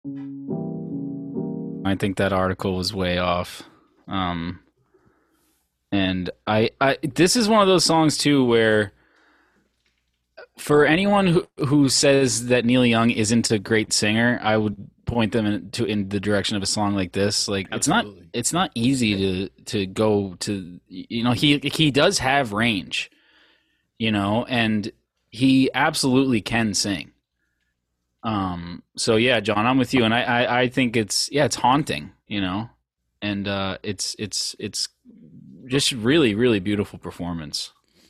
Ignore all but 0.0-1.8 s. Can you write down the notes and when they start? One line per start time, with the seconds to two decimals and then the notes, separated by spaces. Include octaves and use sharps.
0.04 C#3
0.48 E3 G3 A#3
0.91 C#3
1.34 E3 G3 A#3